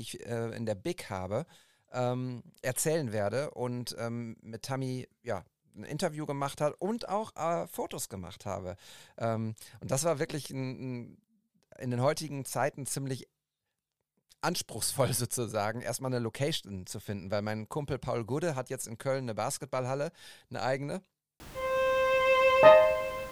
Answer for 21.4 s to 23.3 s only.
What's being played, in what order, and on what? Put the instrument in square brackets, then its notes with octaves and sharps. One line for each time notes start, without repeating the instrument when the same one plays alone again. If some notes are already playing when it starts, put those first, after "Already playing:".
[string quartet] C5
[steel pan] D#5 A5